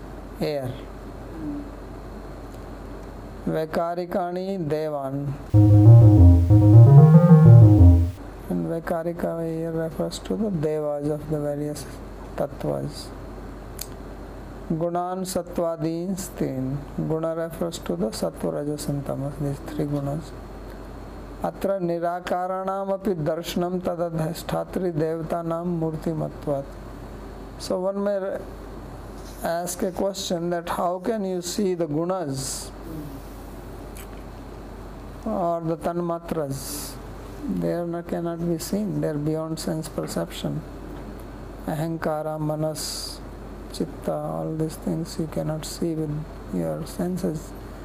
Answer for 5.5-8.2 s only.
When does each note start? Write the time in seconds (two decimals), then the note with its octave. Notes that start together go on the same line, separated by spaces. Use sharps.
5.54 G#2
5.70 G#2
5.85 A#2
6.01 G#2
6.17 F2
6.50 G#2
6.61 G#2
6.73 A#2
6.86 C#3
6.98 D#3
7.14 F3
7.29 D#3
7.45 A#2
7.62 G#2
7.78 F2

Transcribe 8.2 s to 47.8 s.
इन वैकारिका एयर रेफर्स टू द देवाज ऑफ़ द वेरियस तत्वज गुणान सत्वादी स्त्रीन गुण रेफरस टू द सत्व रजसंतम स्त्री गुण अत्र निराकाराणाम दर्शनम तद अधिष्ठात्री देवता नाम मूर्तिमत्वात् So one may ask a question that how can you see the gunas or the tanmatras? They are not, cannot be seen. They are beyond sense perception. Ahankara, manas, chitta, all these things you cannot see with your senses.